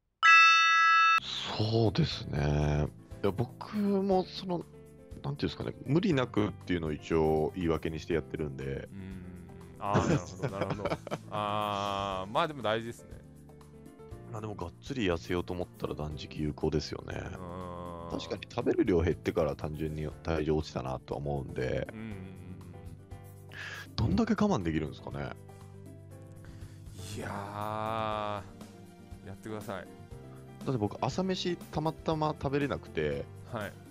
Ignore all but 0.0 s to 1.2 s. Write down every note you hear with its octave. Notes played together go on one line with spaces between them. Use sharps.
E6 G#6 B6 E7